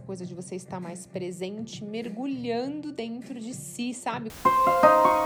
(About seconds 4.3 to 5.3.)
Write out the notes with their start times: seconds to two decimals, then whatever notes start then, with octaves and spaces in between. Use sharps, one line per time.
4.45 C5
4.66 F5
4.83 D#4
5.05 C#6